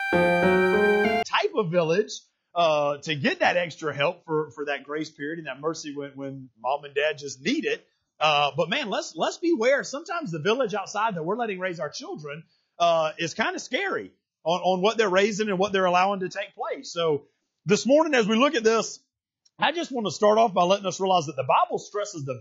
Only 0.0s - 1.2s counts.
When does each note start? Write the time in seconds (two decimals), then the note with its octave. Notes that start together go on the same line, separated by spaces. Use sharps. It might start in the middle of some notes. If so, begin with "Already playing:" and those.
Already playing: G5
0.13 F3
0.43 F#3
0.73 G#3
1.04 A3 F5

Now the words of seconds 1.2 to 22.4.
type of village, uh, to get that extra help for, for that grace period and that mercy when, when mom and dad just need it. Uh, but man, let's, let's beware. Sometimes the village outside that we're letting raise our children uh, is kind of scary on, on what they're raising and what they're allowing to take place. So this morning, as we look at this, I just want to start off by letting us realize that the Bible stresses the